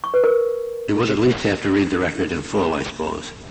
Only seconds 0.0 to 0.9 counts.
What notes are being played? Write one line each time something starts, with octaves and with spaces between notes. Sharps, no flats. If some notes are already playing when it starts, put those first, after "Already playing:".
C#6
B4
A#4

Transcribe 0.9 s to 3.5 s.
We would at least have to read the record in full, I suppose.